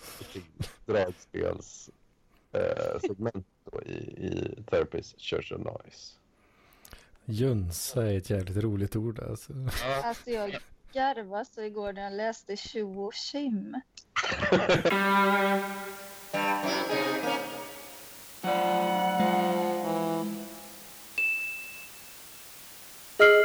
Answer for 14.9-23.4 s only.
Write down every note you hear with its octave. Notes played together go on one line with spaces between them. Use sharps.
G3
G2 G3
F#2 C3 E4
C3 D#4 G#4
A#3 C#4
F3 F#3 D5 F#5
F3 G#3
E3
E7
G#4 D#5 E6 F6 C7 F#7